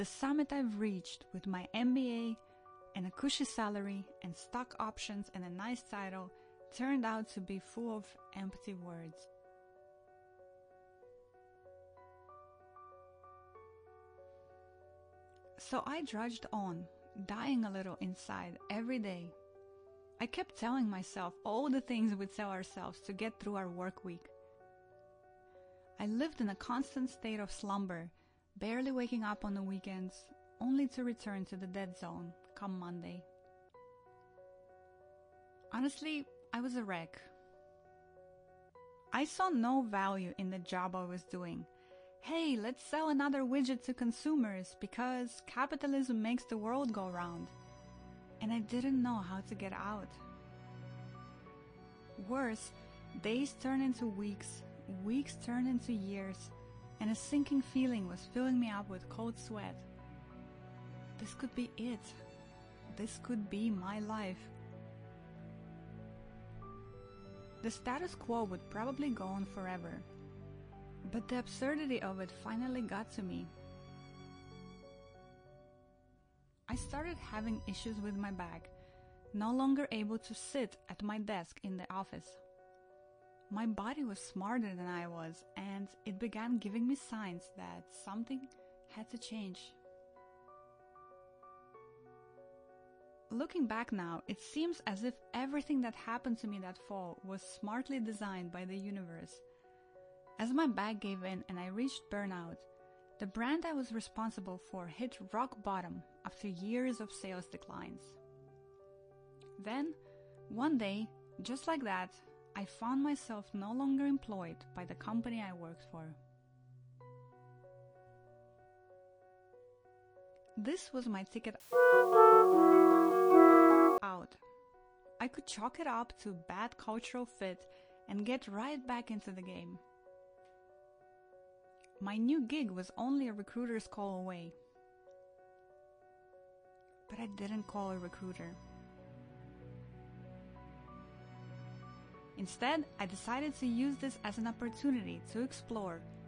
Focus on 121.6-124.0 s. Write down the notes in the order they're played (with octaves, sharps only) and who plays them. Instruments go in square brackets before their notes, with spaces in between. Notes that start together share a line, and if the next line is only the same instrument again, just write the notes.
[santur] A#3 [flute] B4
[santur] F#3
[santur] A#3 [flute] A4
[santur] F#3
[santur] F#3 [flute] E4
[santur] F#4
A#3
A#3
[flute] E4 [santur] F#4
[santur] A#3
C#4